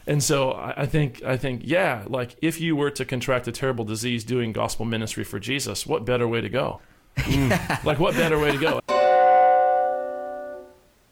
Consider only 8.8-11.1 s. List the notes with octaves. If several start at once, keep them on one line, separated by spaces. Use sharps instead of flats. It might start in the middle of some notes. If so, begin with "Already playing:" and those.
C4 D4 F#4 F#5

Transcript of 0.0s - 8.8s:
And so I, I think I think yeah, like if you were to contract a terrible disease doing gospel ministry for Jesus, what better way to go? Mm. like what better way to go?